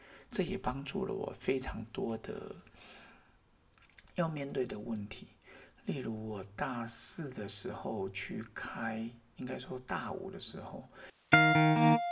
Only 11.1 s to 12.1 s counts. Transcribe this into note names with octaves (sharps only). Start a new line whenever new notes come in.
D#3 F5
D#3
A#3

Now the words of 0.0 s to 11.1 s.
这也帮助了我非常多的要面对的问题。例如我大四的时候去开，应该说大五的时候，